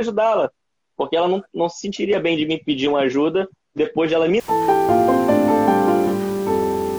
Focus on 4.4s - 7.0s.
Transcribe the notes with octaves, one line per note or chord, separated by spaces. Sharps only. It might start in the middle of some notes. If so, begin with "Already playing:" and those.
E3 A4 A5
G4 G5
A#1 F4 F5
C4 C5
A2 D4 D5
A4 A5
G3 G4 G5
F4 F5
G3 G4
F2 A4